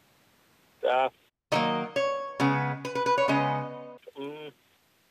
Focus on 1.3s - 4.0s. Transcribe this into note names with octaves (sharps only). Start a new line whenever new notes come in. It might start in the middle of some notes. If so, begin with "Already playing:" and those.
D#3 F#3 A#3 D#5
C#5
C#3 G#3 B3
B4
B4
B4
C#5
C#3 G#3 B3 D#5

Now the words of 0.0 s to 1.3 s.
Tää,